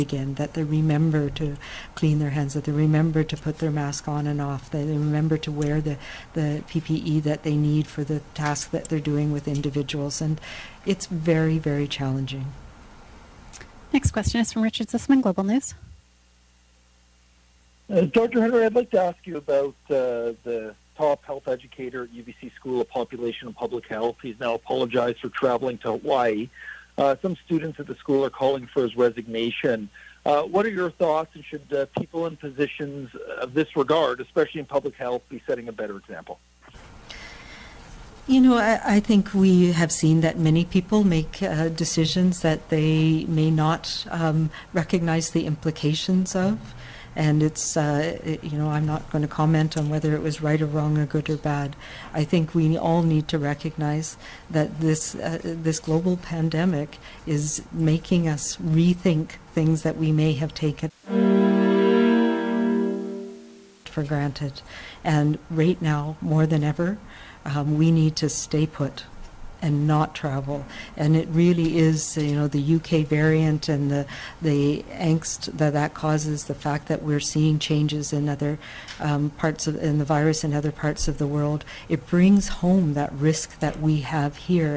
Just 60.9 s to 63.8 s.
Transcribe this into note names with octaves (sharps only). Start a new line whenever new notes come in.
G3 A#3 E4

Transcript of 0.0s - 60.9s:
again, that they remember to clean their hands, that they remember to put their mask on and off, that they remember to wear the, the PPE that they need for the task that they're doing with individuals. And it's very, very challenging. Next question is from Richard Zussman, Global News. Uh, Dr. Henry, I'd like to ask you about uh, the top health educator at UBC School of Population and Public Health. He's now apologized for traveling to Hawaii. Uh, some students at the school are calling for his resignation. Uh, what are your thoughts, and should uh, people in positions of this regard, especially in public health, be setting a better example? You know, I, I think we have seen that many people make uh, decisions that they may not um, recognize the implications of. And it's, uh, it- you know, I'm not going to comment on whether it was right or wrong or good or bad. I think we all need to recognize that this, uh, this global pandemic is making us rethink things that we may have taken